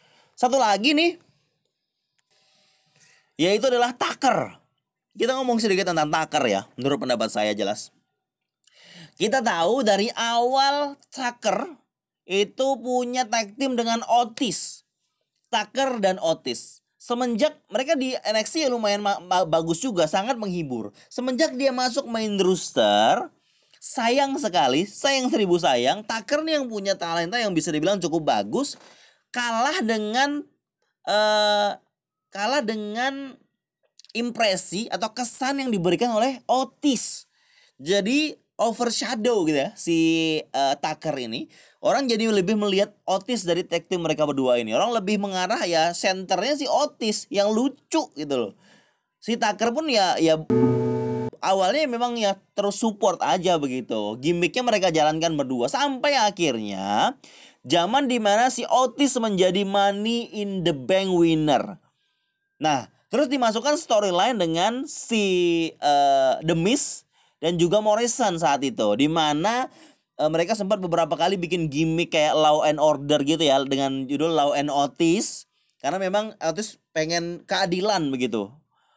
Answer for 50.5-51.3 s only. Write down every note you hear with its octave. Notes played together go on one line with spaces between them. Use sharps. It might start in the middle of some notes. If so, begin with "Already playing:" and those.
Already playing: B2 A3
B2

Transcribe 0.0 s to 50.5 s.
Satu lagi nih yaitu adalah Tucker. Kita ngomong sedikit tentang Tucker ya, menurut pendapat saya jelas. Kita tahu dari awal Tucker itu punya tag team dengan Otis. Tucker dan Otis. Semenjak mereka di NXT ya lumayan bagus juga, sangat menghibur. Semenjak dia masuk main roster, sayang sekali, sayang seribu sayang, Tucker nih yang punya talenta yang bisa dibilang cukup bagus, kalah dengan uh, kalah dengan impresi atau kesan yang diberikan oleh Otis. Jadi overshadow gitu ya si uh, Tucker ini. Orang jadi lebih melihat Otis dari tag team mereka berdua ini. Orang lebih mengarah ya senternya si Otis yang lucu gitu loh. Si Tucker pun ya ya